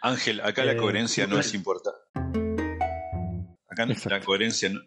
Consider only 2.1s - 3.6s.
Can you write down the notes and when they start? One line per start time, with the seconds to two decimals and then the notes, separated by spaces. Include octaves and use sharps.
2.16 E2 C3 C4
2.34 A3
2.58 D#4 G#4 A#4
2.81 E5 F#5
3.13 E2 G2 F3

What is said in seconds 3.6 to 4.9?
Acá la coherencia